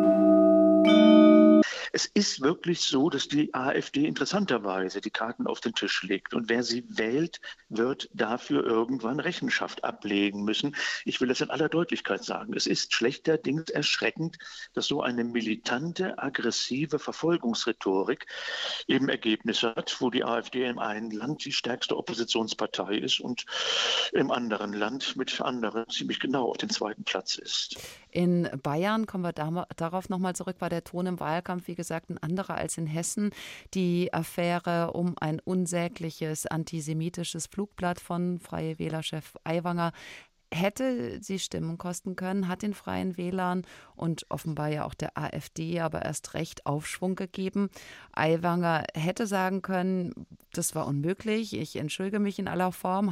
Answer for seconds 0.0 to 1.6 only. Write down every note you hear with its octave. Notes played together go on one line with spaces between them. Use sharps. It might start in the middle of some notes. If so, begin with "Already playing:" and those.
Already playing: G3 D#4 F#4 E5
A3 D#4 F#4 D#5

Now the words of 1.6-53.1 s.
Es ist wirklich so, dass die AfD interessanterweise die Karten auf den Tisch legt. Und wer sie wählt, wird dafür irgendwann Rechenschaft ablegen müssen. Ich will das in aller Deutlichkeit sagen. Es ist schlechterdings erschreckend, dass so eine militante, aggressive Verfolgungsrhetorik eben Ergebnisse hat, wo die AfD im einen Land die stärkste Oppositionspartei ist und im anderen Land mit anderen ziemlich genau auf den zweiten Platz ist. In Bayern, kommen wir da, darauf nochmal zurück, war der Ton im Wahlkampf, wie gesagt, ein anderer als in Hessen. Die Affäre um ein unsägliches antisemitisches Flugblatt von Freie Wählerchef Aiwanger hätte sie Stimmen kosten können, hat den Freien Wählern und offenbar ja auch der AfD aber erst recht Aufschwung gegeben. Aiwanger hätte sagen können, das war unmöglich, ich entschuldige mich in aller Form,